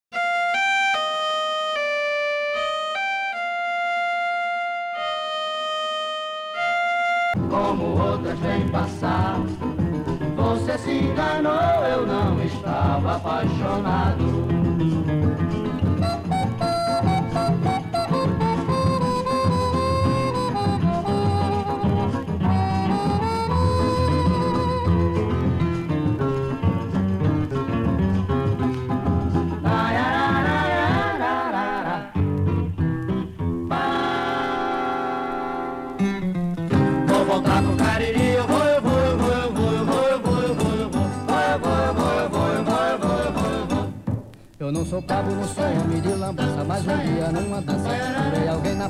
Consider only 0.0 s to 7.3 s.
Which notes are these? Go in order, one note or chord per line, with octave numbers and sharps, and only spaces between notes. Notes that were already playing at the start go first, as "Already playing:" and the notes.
F5
G5
D#5
D5
D#5
G5
F5
D#5
F5